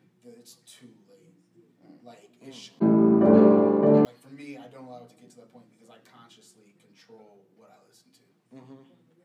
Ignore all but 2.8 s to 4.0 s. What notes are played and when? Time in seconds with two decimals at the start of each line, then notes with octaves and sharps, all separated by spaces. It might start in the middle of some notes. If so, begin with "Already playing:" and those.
Already playing: A1 A2 G3
3.21 D2 D3 G3 D5
3.82 D3 A3 D5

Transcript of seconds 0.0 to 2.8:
then it's too late. Mm. Like it's mm.